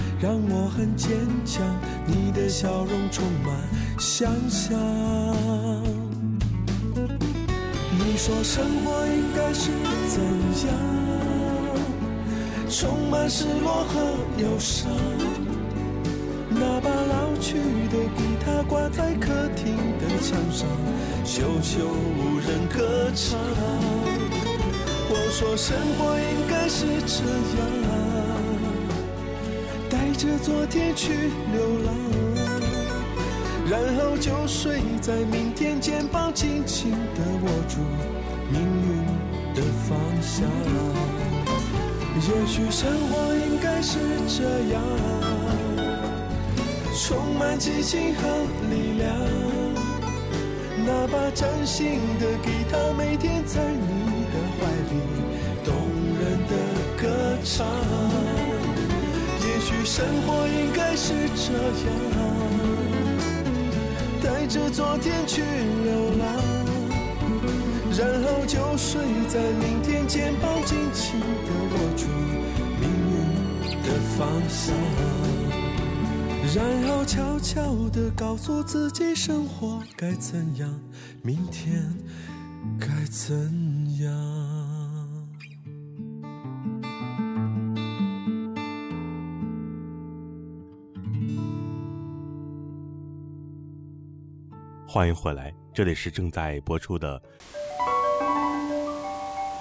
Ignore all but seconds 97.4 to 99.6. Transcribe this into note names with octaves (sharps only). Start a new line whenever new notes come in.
D5
F#5
B5
B4 C#6
D5
D4 C#6
B5
D4 A5
B5
D4
D5
D6
G5
G5
G5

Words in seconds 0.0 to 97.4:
让我很坚强，你的笑容充满想象。你说生活应该是怎样？充满失落和忧伤。那把老去的吉他挂在客厅的墙上，久久无人歌唱。我说生活应该是这样，带着昨天去流浪，然后就睡在明天，肩膀紧紧地握住命运的方向。也许生活应该是这样。充满激情和力量，那把崭新的吉他，每天在你的怀歌唱。也许生活应该是这样，带着昨天去流浪，然后就睡在明天，肩膀紧紧地握住命运的方向。然后悄悄地告诉自己，生活该怎样，明天该怎样。欢迎回来，这里是正在播出的